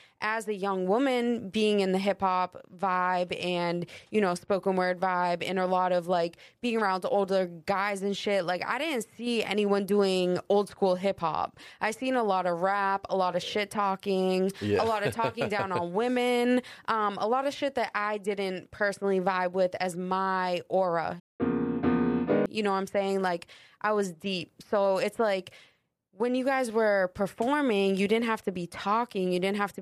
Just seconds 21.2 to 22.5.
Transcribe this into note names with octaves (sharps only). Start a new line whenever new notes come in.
E2 C#3 F3 A#3
E2 C#3 F3 A#3
D#3 G#3 B3 D4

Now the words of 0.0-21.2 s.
as a young woman, being in the hip hop vibe and you know spoken word vibe, and a lot of like being around older guys and shit, like I didn't see anyone doing old school hip hop. I seen a lot of rap, a lot of shit talking, Yeah. a lot of talking down on women, um, a lot of shit that I didn't personally vibe with as my aura.